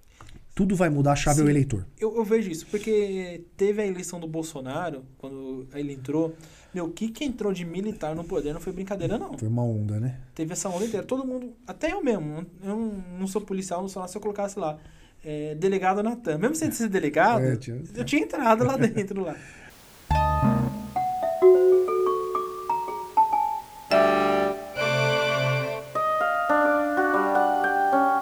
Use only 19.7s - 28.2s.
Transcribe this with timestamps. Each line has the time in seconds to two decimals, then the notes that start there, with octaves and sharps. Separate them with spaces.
20.11 D2 D#5 A5
20.42 C3 G#3 A#3
20.96 F#5
21.23 E5
21.42 F#4
21.55 C5
21.72 G#4
21.88 A4
22.06 C#6
22.35 D6
22.70 A#5
22.88 G#4
23.17 A5
23.33 G#5
23.91 D2 G3 D5 E5
24.76 C3 A3 C5 D5 D6 F#6 D7
25.95 D#5
26.21 F5
26.49 D4
26.65 D6
26.97 F#4
27.14 G3
27.35 F#5
27.64 G5
27.92 C#4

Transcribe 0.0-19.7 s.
Tudo vai mudar, a chave é o Sim. eleitor. Eu, eu vejo isso, porque teve a eleição do Bolsonaro, quando ele entrou. Meu, o que que entrou de militar no poder não foi brincadeira, não. Foi uma onda, né? Teve essa onda inteira. Todo mundo, até eu mesmo, eu não- sou policial, não sou lá, se eu colocasse lá, é, delegado Natan. Mesmo sem ser delegado, É, tinha- eu tinha entrado lá dentro lá.